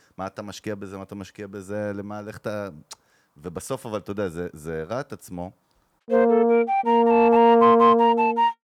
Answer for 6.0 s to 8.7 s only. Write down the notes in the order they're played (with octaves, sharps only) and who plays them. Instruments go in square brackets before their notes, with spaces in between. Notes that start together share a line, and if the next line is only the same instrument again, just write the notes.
[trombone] A#3 [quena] C5
[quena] A4
A#4
G5
[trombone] A#3 [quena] A#5
[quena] A#5
A5
A5
A#5
C6
C6
A#5
A5
A#5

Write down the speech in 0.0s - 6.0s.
מה אתה משקיע בזה, מה אתה משקיע בזה, למה, לך אתה... ובסוף, אבל אתה יודע, זה, זה הראה את עצמו,